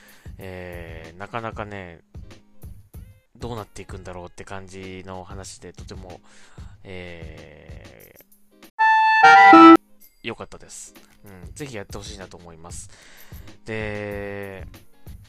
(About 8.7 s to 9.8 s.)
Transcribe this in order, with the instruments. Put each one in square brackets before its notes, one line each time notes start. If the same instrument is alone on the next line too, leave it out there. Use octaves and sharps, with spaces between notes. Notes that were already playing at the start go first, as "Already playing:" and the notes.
[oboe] A5
[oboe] A#4 [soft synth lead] G5
[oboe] B5
[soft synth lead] E4 [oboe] E6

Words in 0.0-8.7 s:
えー、なかなかね、どうなっていくんだろうって感じの話で、とても、えー、